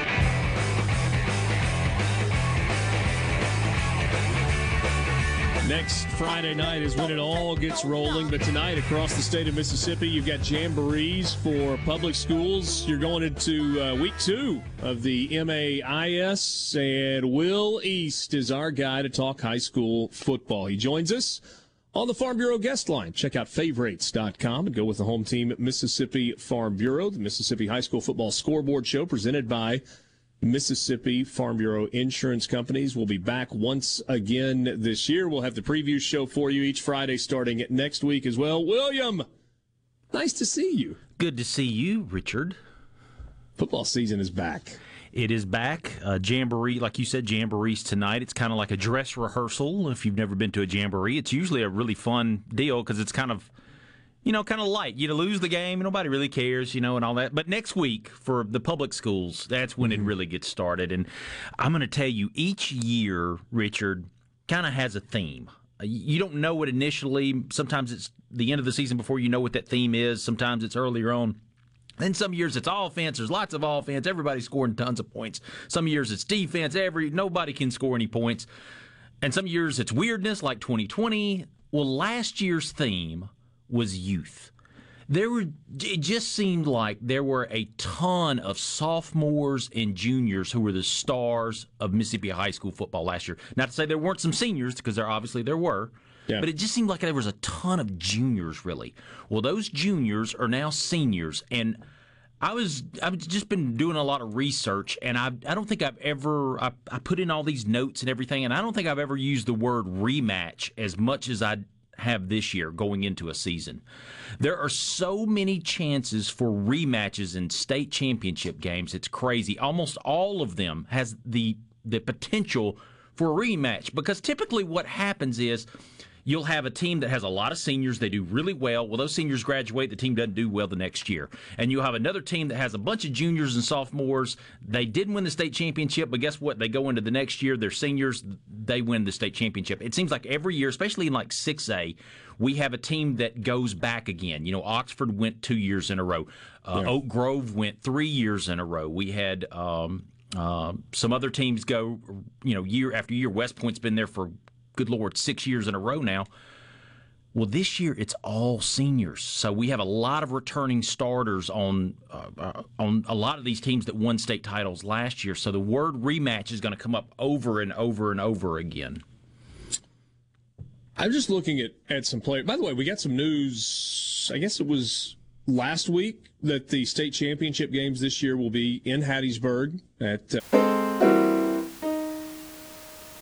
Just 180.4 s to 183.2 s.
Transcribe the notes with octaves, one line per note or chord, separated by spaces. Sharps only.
G#3 C4 A4 C5
E3 G3 A#3 C4 E4 F#4
D#4